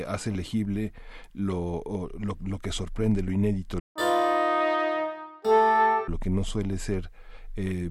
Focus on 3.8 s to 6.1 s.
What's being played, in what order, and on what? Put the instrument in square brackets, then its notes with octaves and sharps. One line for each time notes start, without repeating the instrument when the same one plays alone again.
[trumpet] D#4 [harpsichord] F4 B4 D5
[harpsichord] A3 [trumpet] G4 [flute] A4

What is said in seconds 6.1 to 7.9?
lo que no suele ser eh,